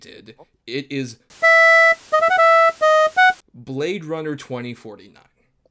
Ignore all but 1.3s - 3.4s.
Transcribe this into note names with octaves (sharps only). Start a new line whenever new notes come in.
E5
D#5
E5
F#5
E5
D#5
F#5